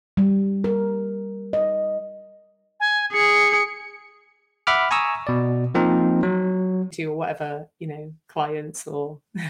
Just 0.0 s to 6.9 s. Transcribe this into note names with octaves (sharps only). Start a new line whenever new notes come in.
G3
A#4
D#5
G#5
G#4 C#7
E5 F#5 B5 D6 F6
G#5 A#5 C#6 D#6 E6
B2 D5
F3 A#3 C4 D#4 F4 A#4
F#3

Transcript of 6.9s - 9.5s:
to you or whatever you know clients or